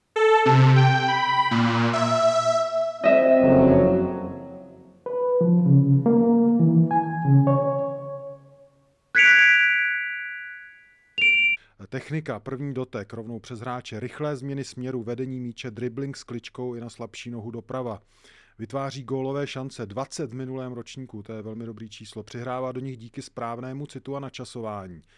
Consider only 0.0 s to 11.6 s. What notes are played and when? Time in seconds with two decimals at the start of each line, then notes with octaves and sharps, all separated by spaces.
0.16 A4
0.45 C3
0.76 G5
1.08 B5
1.51 A#2
1.93 E5
2.30 E5
3.04 C4 D#5 E5
3.41 F#1 F2 F#3
5.06 B4
5.41 F3
5.66 C#3
6.06 A#3
6.60 E3
6.91 G#5
7.25 C#3
7.47 C#5
9.15 F#6 G#6 B6 C#7 D7 F7
11.18 D7 F7